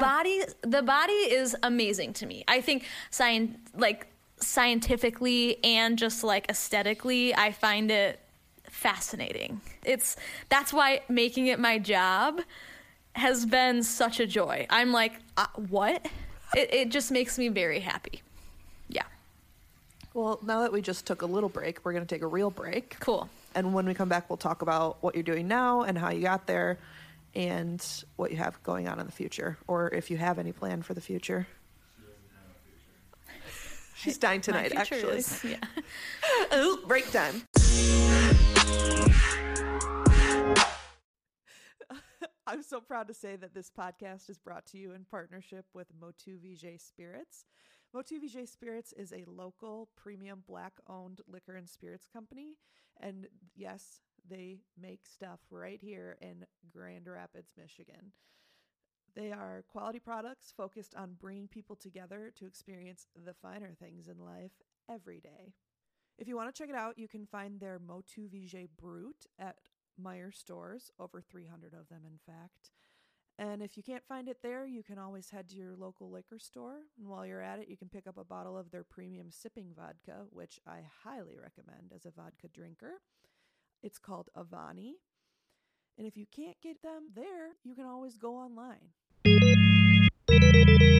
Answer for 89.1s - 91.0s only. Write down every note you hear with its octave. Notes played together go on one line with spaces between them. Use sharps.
G#2 F3 G#3 G#4
B4
E2 C#3 E3 G3 A#4
B4
A#4
A4
A#4